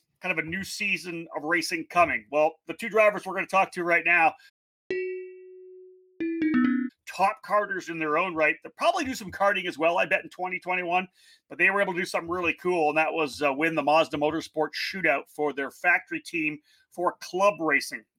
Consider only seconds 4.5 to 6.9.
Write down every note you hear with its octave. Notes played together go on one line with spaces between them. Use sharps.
F#4
E4
D#4
B3
C#4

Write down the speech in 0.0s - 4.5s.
kind of a new season of racing coming. Well, the two drivers we're going to talk to right now,